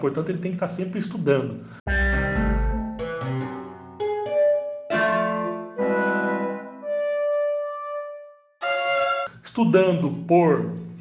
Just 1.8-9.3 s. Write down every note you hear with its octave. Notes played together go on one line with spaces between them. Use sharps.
B1 G3
C3 D#3
G#1 A3
E3
C3
F#2
G#4
D5
F3 A3 C#4 F4 D5 E5
B2 E3 G3 G#3 C4 B4
D5
C#5 F5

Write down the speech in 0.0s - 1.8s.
Portanto, ele tem que estar tá sempre estudando,